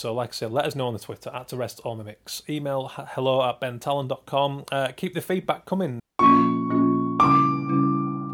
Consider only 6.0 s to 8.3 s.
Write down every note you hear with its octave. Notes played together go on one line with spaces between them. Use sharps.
A#2 F3 A#3 C#4 F4 C#6
A#2 F3 A#3 C#4 F4
C#3 G3 C#4 E4 D6
C#3 G3 C#4 E4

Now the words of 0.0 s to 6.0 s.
So, like I said, let us know on the Twitter at Arrest All Mimics. Email hello at bentallon.com. Uh, keep the feedback coming.